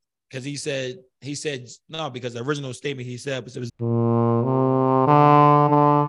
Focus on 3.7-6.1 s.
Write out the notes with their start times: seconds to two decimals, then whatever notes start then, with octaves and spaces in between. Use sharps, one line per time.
3.81 A#2
4.44 C3
5.07 D3
5.70 D3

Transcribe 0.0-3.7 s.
because he said he said no because the original statement he said but it was